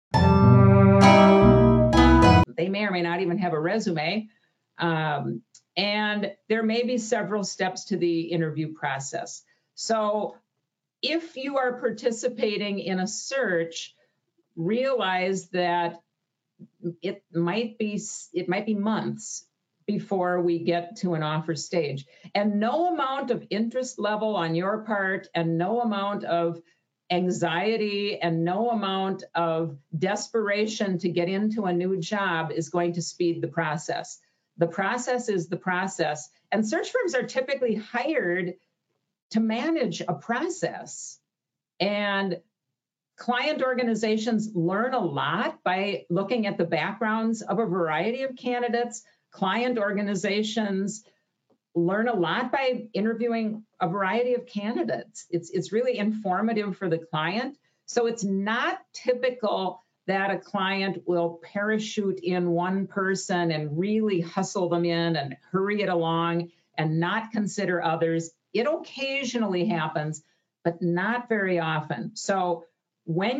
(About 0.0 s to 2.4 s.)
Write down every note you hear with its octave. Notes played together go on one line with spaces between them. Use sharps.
F2 C3 G3 A5
G2 B2
D#4 E4 G4
B1 A#3
C2 B3 E4 G#5
F2 G#2 B4 F#5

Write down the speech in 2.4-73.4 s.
they may or may not even have a resume. Um, and there may be several steps to the interview process. So if you are participating in a search, realize that it might be it might be months before we get to an offer stage. And no amount of interest level on your part and no amount of anxiety and no amount of desperation to get into a new job is going to speed the process. The process is the process. And search firms are typically hired to manage a process. And client organizations learn a lot by looking at the backgrounds of a variety of candidates. Client organizations learn a lot by interviewing a variety of candidates. It's, it's really informative for the client. So it's not typical that a client will parachute in one person and really hustle them in and hurry it along and not consider others. It occasionally happens, but not very often. So when